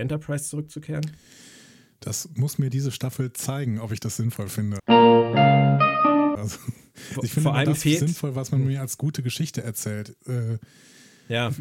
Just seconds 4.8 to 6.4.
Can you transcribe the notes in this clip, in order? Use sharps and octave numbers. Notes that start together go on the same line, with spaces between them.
A#2 A#3 A#5
C#2 F5
D#5
D4